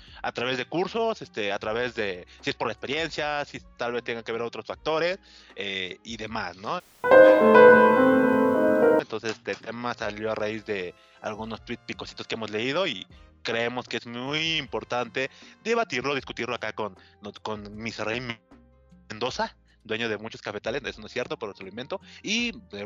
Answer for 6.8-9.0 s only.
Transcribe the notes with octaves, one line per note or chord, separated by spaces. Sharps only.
B4
D#4 C5
A3
B4
A3
C4
A3
D#4
D#4 A#4